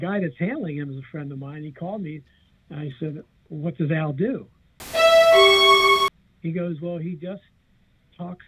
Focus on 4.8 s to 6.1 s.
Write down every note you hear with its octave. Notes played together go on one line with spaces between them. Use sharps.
E5
G4 C#6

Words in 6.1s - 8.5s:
He goes, "Well, he just talks